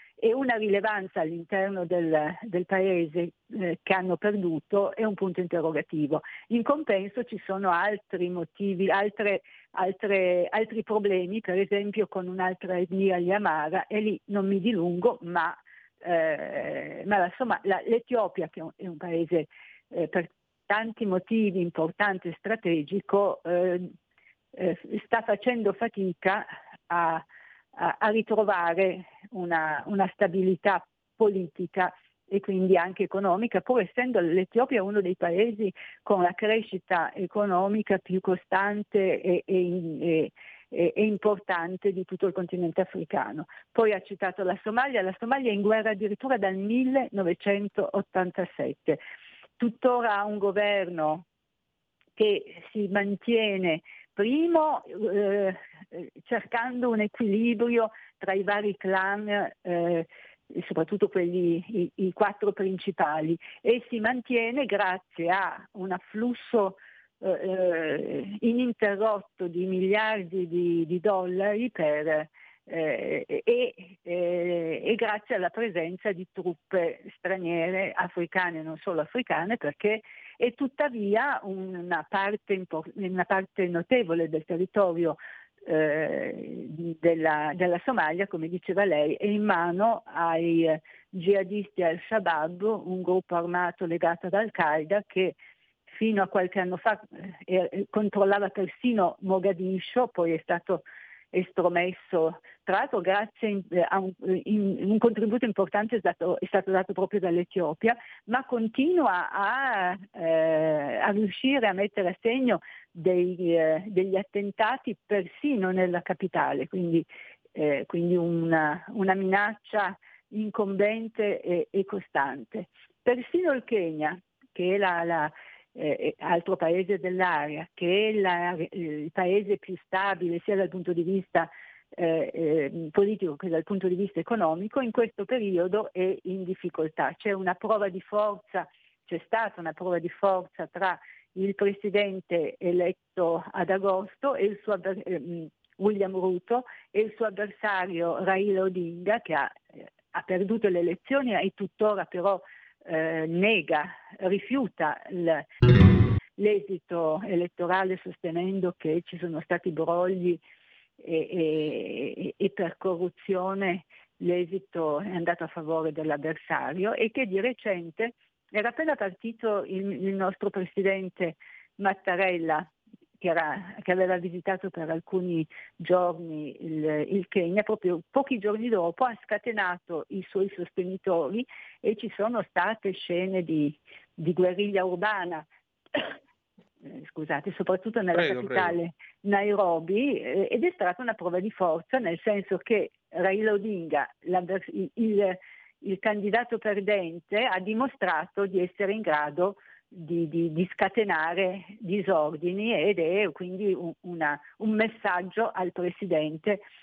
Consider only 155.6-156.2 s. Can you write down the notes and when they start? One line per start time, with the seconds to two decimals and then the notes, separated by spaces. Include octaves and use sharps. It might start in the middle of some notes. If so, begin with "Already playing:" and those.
155.62 B2
155.68 E3
155.74 G2
155.80 F#2
155.86 A#2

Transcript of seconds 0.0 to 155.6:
e una rilevanza all'interno del, del paese eh, che hanno perduto è un punto interrogativo. In compenso ci sono altri motivi, altre, altre, altri problemi, per esempio con un'altra etnia, gli Amara, e lì non mi dilungo, ma, eh, ma insomma la, l'Etiopia, che è un paese eh, per tanti motivi importante e strategico, eh, sta facendo fatica a a, a ritrovare una, una stabilità politica e quindi anche economica, pur essendo l'Etiopia uno dei paesi con la crescita economica più costante e, e, e, e, importante di tutto il continente africano. Poi ha citato la Somalia, la Somalia è in guerra addirittura dal 1987, tuttora ha un governo che si mantiene Primo, eh, cercando un equilibrio tra i vari clan, eh, soprattutto quelli, i, i, quattro principali, e si mantiene grazie a un afflusso eh, eh ininterrotto di miliardi di, di dollari per, eh, e, eh, e, grazie alla presenza di truppe straniere, africane e non solo africane, perché e tuttavia una parte, una parte notevole del territorio eh, della, della, Somalia, come diceva lei, è in mano ai jihadisti al-Shabaab, un gruppo armato legato ad Al-Qaeda che fino a qualche anno fa eh, controllava persino Mogadiscio, poi è stato estromesso, tra l'altro grazie eh, a un, in, un contributo importante è stato, è stato, dato proprio dall'Etiopia, ma continua a, eh, a riuscire a mettere a segno dei, eh, degli attentati persino nella capitale, quindi, eh, quindi una, una, minaccia incombente e, e, costante. Persino il Kenya, che è la, la eh, altro paese dell'area, che è la, il paese più stabile sia dal punto di vista eh, eh, politico che dal punto di vista economico, in questo periodo è in difficoltà. C'è una prova di forza, c'è stata una prova di forza tra il presidente eletto ad agosto e il suo eh, William Ruto e il suo avversario Raila Odinga che ha, eh, ha perduto le elezioni e tuttora però eh, nega, rifiuta il,